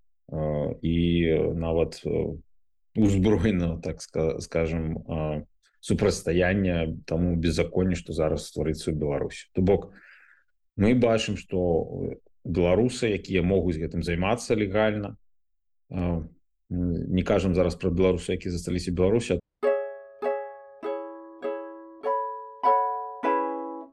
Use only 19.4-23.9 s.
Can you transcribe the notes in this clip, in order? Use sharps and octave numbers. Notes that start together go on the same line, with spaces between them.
G#4 C#5 E5
G#4 C#5 E5
E4 G#4 C#5
E4 G#4 C#5
A4 C#5 F#5 B5
A4 C#5 F#5 B5
C#4 E4 G#4 B4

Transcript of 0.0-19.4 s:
э, і нават узброена так скажем супрацьстаяння тому беззаконні что зараз стварыцца ў Беларусі то бок мы бачым что беларусы якія могуць гэтым займацца легальна. Не кажам зараз про беларусы які засталіся Беларусі